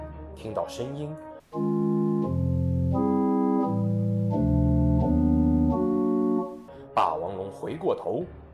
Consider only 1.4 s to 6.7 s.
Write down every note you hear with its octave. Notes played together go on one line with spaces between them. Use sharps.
D#3 G#3 C#4 F4
F2 C3 F3
G3 C4 E4 G#4
A2 E3 G3
D2 C3 F3 A3 D4
D#2 D#3 F#3 B3 D4
F#3 A#3 D4 F#4